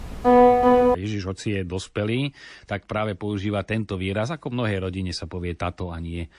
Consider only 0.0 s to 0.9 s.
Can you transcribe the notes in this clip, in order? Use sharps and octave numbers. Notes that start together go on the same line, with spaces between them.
B3
B3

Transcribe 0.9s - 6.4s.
Ježiš, hoci je dospelý, tak práve používa tento výraz. Ako mnohé rodine sa povie tato a nie